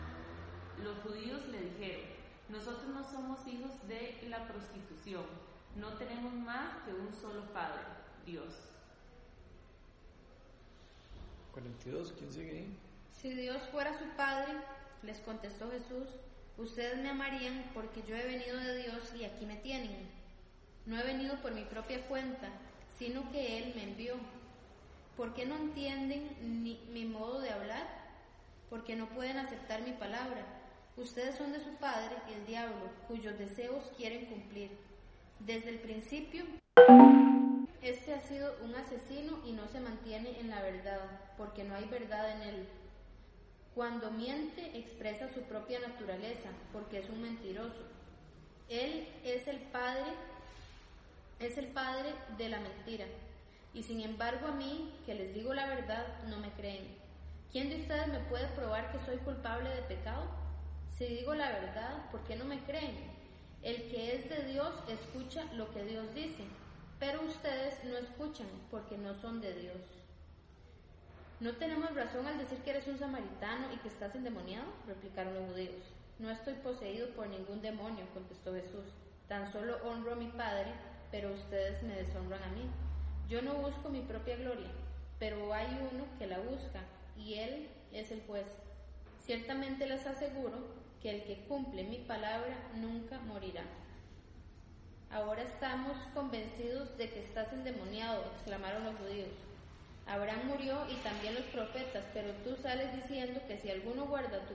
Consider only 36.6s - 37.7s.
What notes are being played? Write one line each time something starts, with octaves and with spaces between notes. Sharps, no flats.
B4
B3
C#4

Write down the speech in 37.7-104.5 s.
este ha sido un asesino y no se mantiene en la verdad, porque no hay verdad en él. Cuando miente, expresa su propia naturaleza, porque es un mentiroso Él es el padre, es el padre de la mentira. Y sin embargo a mí, que les digo la verdad, no me creen. ¿Quién de ustedes me puede probar que soy culpable de pecado? Si digo la verdad, ¿por qué no me creen? El que es de Dios escucha lo que Dios dice, pero ustedes no escuchan porque no son de Dios. ¿No tenemos razón al decir que eres un samaritano y que estás endemoniado? replicaron los judíos. No estoy poseído por ningún demonio, contestó Jesús. Tan solo honro a mi Padre, pero ustedes me deshonran a mí. Yo no busco mi propia gloria, pero hay uno que la busca, y él es el juez. Ciertamente les aseguro que el que cumple mi palabra nunca morirá. Ahora estamos convencidos de que estás endemoniado, exclamaron los judíos. Abraham murió y también los profetas, pero tú sales diciendo que si alguno guarda tu